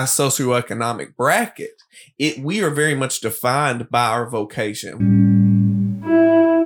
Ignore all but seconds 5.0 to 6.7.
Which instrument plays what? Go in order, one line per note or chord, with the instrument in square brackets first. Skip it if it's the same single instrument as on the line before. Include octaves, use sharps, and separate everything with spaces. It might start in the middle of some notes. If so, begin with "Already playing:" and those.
Already playing: [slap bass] A2 G3 C#4
[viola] E4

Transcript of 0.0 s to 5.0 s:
socioeconomic bracket. It we are very much defined by our vocation.